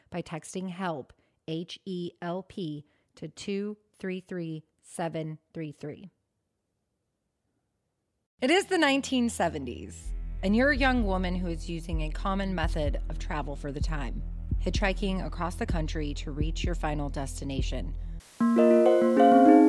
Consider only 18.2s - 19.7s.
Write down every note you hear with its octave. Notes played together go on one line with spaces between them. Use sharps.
A#3
F4 A#4 D#5
F4
C5 F#5
A#3
C#4 G#4 C5 F5
C4
D#4 G#4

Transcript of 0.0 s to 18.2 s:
by texting HELP, H E L P, to 233733. It is the 1970s, and you're a young woman who is using a common method of travel for the time hitchhiking across the country to reach your final destination